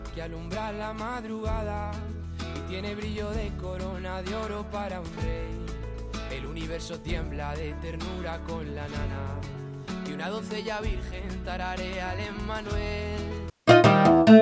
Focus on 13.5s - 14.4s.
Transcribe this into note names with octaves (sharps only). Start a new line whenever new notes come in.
D#4 F4 D#5
D#3 G3
E2
A3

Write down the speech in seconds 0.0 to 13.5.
que alumbra la madrugada y tiene brillo de corona de oro para un rey. El universo tiembla de ternura con la nana. Y una doncella virgen tararea al Emmanuel.